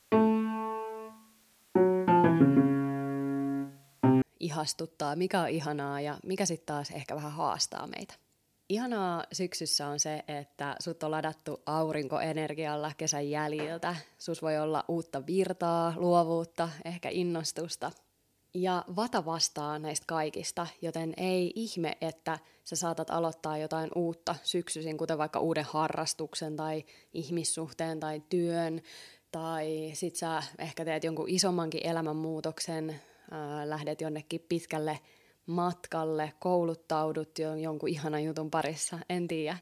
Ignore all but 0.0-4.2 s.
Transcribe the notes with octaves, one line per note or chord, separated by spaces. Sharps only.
A3
F#3
F3
E3
C#3
C#3
C3